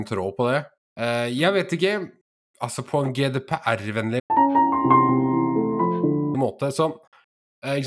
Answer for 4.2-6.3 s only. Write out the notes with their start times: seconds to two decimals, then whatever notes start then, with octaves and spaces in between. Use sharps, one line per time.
4.30 A5
4.37 C#4 A#5
4.55 A#5
4.60 C#4
4.72 C6
4.84 C3
4.90 C6
5.08 C3
5.32 E3
5.56 A3
5.79 F3 B5
6.03 D3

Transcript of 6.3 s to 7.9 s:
måte, så Ikke